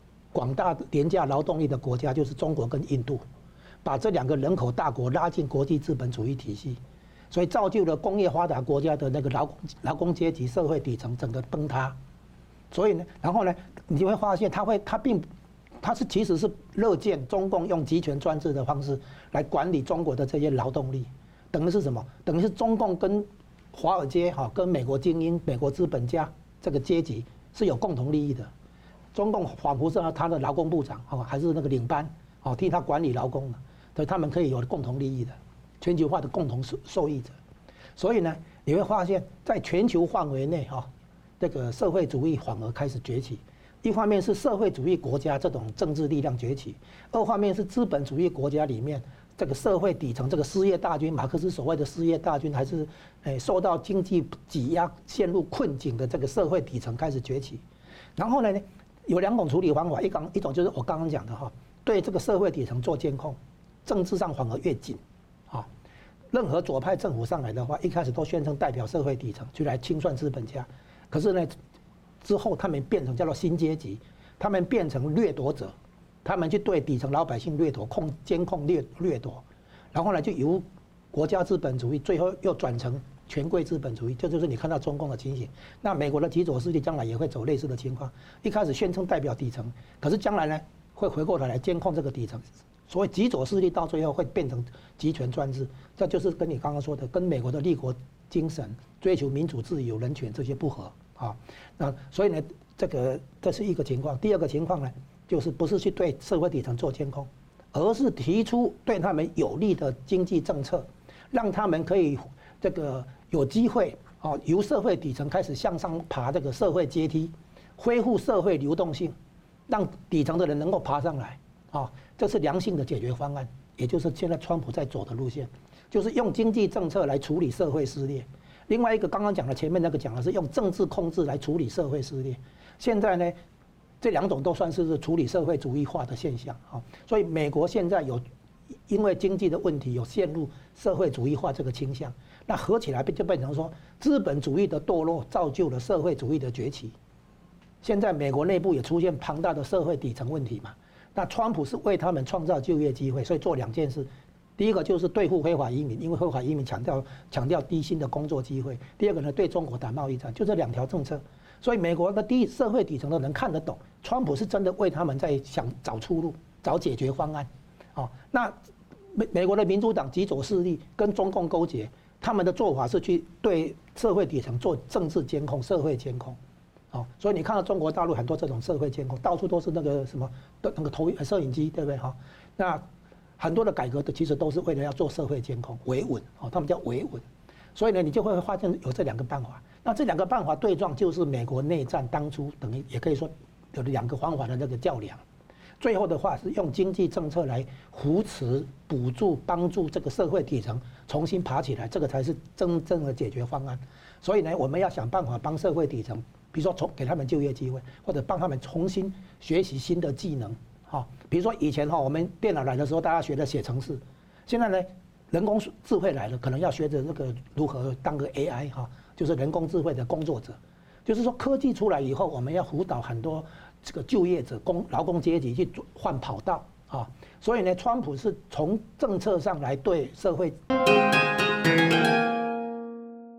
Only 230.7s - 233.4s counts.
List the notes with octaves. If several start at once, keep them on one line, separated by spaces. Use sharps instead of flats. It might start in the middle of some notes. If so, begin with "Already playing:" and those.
Already playing: C4 F5
G#3 G5
G#3 G#5
G#3 A#5
E3 A#5
G#5
A#3 G5
G#5